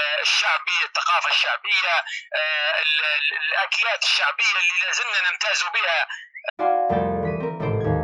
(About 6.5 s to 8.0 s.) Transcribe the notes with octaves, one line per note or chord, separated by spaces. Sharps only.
E4 F#4 D5 F5 G#5 C6
C2 F2 A3 C4 G5 A6
E3 B6 D#7
C4 A#4
G#1 A2 C3 A4 C5 D7
D#2 G#6